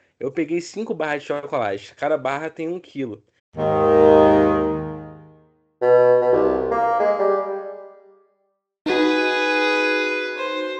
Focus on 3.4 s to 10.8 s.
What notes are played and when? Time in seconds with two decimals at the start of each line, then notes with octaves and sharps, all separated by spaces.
3.56 D#2 G#2 D#3
5.82 B2
6.21 B2
6.33 C2
6.71 A#3
7.00 G#3
7.19 G3
8.86 D#4 F#4 G#4 B4
10.37 C5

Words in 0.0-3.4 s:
Eu peguei cinco barras de chocolate, cada barra tem um quilo.